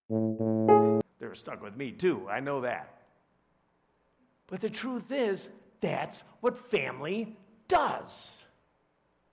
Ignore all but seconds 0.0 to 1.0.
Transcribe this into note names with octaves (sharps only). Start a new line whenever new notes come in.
A2
A2
G#4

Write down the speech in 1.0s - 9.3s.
They're stuck with me too, I know that. But the truth is, that's what family does.